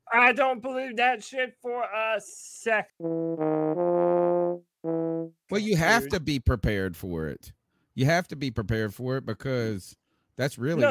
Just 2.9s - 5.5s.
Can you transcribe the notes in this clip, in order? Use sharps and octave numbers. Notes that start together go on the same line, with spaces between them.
E3
D#3
F3
E3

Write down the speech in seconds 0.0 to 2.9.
I don't believe that shit for a second.